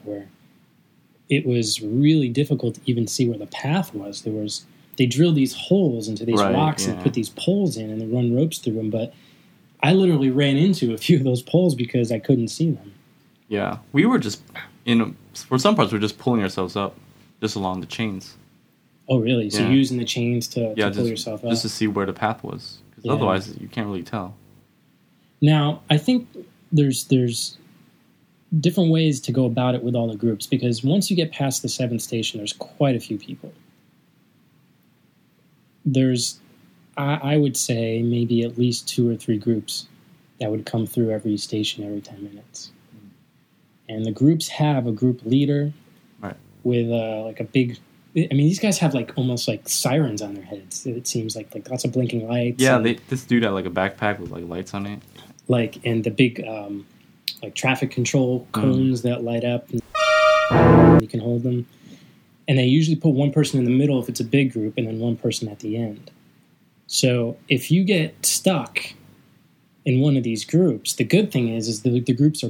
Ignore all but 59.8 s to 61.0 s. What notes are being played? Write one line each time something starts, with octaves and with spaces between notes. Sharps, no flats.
D#5 D6 F6
E2 A#2 D3 E3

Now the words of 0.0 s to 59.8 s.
where it was really difficult to even see where the path was. There was they drilled these holes into these Right, rocks and put these poles in and they run ropes through them. But I literally ran into a few of those poles because I couldn't see them. Yeah, we were just in for some parts we are just pulling ourselves up just along the chains. Oh, really? So Yeah. using the chains to, Yeah, to pull just, yourself up. just to see where the path was because Yeah. otherwise you can't really tell. Now, I think there's there's different ways to go about it with all the groups because once you get past the seventh station, there's quite a few people. There's, I, I would say, maybe at least two or three groups that would come through every station every ten minutes, and the groups have a group leader, Right. With uh, like a big. I mean, these guys have like almost like sirens on their heads. It seems like like lots of blinking lights. Yeah, they, this dude had like a backpack with like lights on it. like and the big um, like traffic control cones that light up and